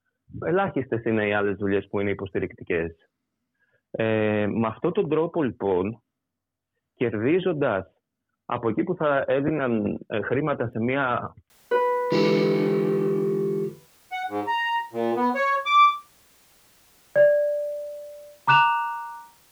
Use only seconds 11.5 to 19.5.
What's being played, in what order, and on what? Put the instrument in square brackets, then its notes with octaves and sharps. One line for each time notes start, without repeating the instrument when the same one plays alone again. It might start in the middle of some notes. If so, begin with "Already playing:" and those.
[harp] B4
[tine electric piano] D3 E3 G#3 [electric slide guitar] F4 G4 A4
[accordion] F#5
G#2
A#5
A#2
B3
C#5
D6
[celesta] D5
A#5 D6 F#6 E7 F7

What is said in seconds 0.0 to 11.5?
Ελάχιστες είναι οι άλλες δουλειές που είναι υποστηρικτικές. Ε, με αυτόν τον τρόπο λοιπόν, κερδίζοντας από εκεί που θα έδιναν ε, χρήματα σε μια